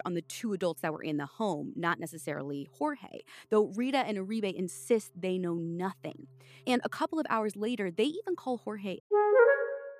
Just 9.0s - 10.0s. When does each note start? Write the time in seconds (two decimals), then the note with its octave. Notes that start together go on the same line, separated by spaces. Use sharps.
9.11 G#4
9.34 C5
9.39 A#4
9.46 C#5